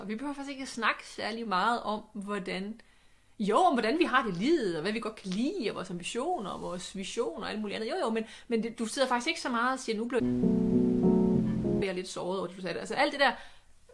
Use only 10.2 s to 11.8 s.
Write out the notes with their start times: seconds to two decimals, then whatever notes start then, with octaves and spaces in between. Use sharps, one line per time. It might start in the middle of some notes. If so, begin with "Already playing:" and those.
Already playing: B2
10.42 F#3 A3
10.72 B2
11.03 F#3 A3
11.34 F1
11.64 F3 G#3